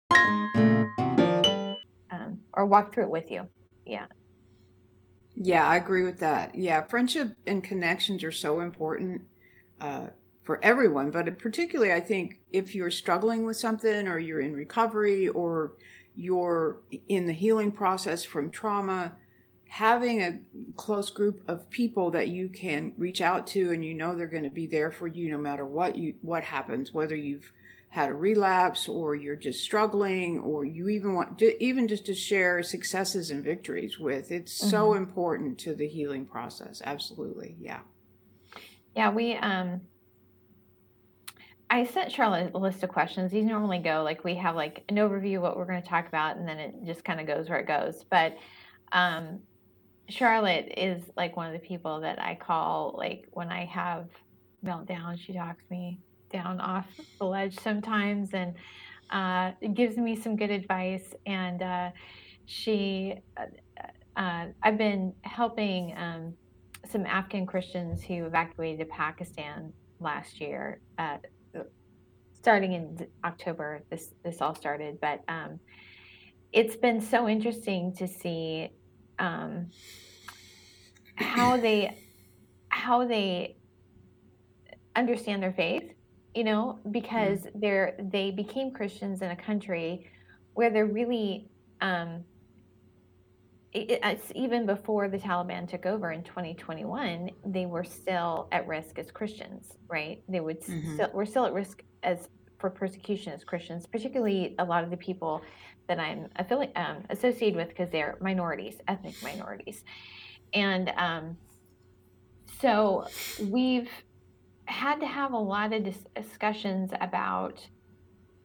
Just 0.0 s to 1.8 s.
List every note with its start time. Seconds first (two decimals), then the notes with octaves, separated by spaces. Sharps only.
0.11 F4 C6 G#6 A#6
0.24 G#3 D#4
0.54 A#2 C#3 A3
0.98 E2 C3 F#4
1.18 D#3 F3 D5
1.44 G3 A4 B4 F#7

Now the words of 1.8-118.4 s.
um, or walk through it with you. Yeah. Yeah, I agree with that. Yeah, friendship and connections are so important uh, for everyone, but particularly, I think if you're struggling with something or you're in recovery or you're in the healing process from trauma, having a close group of people that you can reach out to and you know they're going to be there for you no matter what you what happens whether you've had a relapse or you're just struggling or you even want to, even just to share successes and victories with it's mm-hmm. so important to the healing process absolutely yeah yeah we um I sent Charlotte a list of questions. These normally go like we have like an overview of what we're going to talk about, and then it just kind of goes where it goes. But um, Charlotte is like one of the people that I call like when I have meltdown. She talks me down off the ledge sometimes and uh, gives me some good advice. And uh, she, uh, uh, I've been helping um, some Afghan Christians who evacuated to Pakistan last year. Uh, starting in October, this this all started, but um, it's been so interesting to see um, how they how they understand their faith you know because mm-hmm. they're they became christians in a country where they're really um it, it's even before the taliban took over in 2021 they were still at risk as christians right they would mm-hmm. still we're still at risk as for persecution as christians particularly a lot of the people that i'm affiliate um, associated with because they're minorities ethnic minorities and um, so we've had to have a lot of dis- discussions about